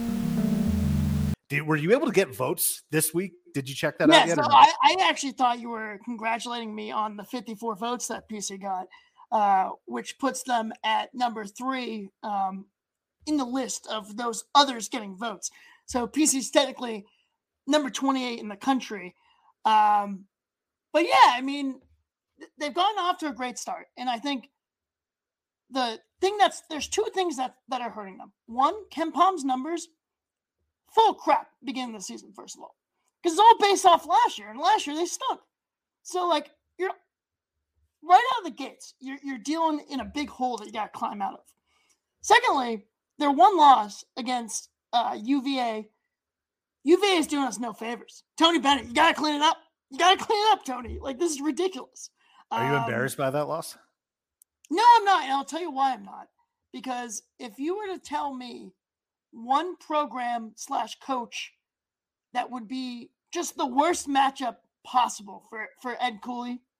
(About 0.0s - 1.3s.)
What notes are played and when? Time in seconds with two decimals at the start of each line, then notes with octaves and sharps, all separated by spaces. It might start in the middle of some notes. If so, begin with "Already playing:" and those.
Already playing: A#3
0.09 G3
0.23 E3
0.37 G3 A3
0.53 G3
0.67 E2
0.83 D3